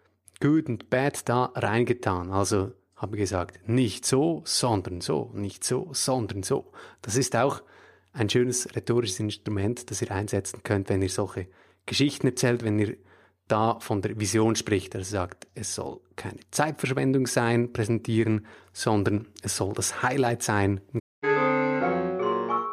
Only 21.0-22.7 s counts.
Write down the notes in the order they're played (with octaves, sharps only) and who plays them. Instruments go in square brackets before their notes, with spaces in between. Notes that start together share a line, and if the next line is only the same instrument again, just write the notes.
[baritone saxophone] D3 [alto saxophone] G#4
[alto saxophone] C4 [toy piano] A#5 D#6
[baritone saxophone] F2 [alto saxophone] F#3 [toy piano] B4 F5 G5
[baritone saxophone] A#2 [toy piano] G#4 C6
[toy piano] G#5 C#6 E6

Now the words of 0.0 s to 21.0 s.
Good und Bad da reingetan. Also habe gesagt, nicht so, sondern so, nicht so, sondern so. Das ist auch ein schönes rhetorisches Instrument, das ihr einsetzen könnt, wenn ihr solche Geschichten erzählt, wenn ihr da von der Vision spricht. Er sagt, es soll keine Zeitverschwendung sein, präsentieren, sondern es soll das Highlight sein im